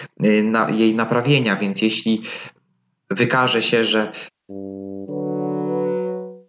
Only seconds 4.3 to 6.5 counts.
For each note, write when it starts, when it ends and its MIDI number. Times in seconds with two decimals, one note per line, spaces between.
4.50 5.03 43
5.08 5.92 50
5.08 6.45 54
5.08 6.45 71